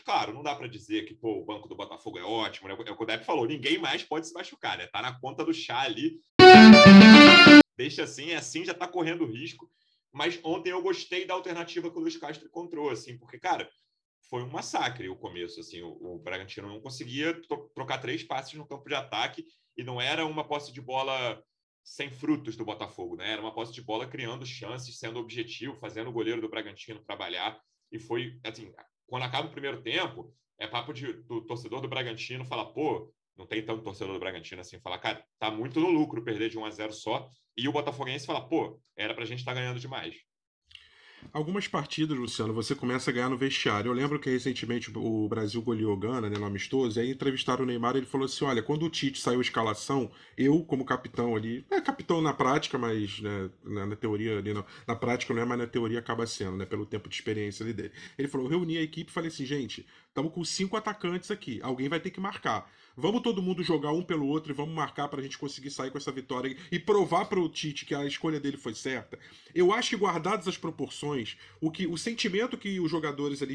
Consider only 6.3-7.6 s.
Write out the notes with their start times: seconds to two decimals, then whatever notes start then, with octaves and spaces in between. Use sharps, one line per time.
6.40 F#4
6.54 A3
6.73 D5
6.86 G3
7.01 A3
7.14 D4
7.28 F4
7.47 D4